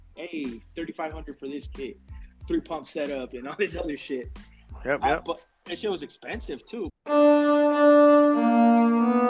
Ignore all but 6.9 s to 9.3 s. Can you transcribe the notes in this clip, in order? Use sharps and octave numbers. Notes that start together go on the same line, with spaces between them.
D4
D4
A#3
B3